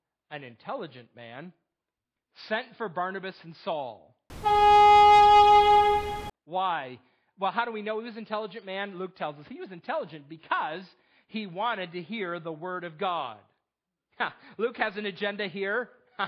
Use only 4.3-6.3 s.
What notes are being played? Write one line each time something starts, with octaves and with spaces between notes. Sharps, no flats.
G#4 G#5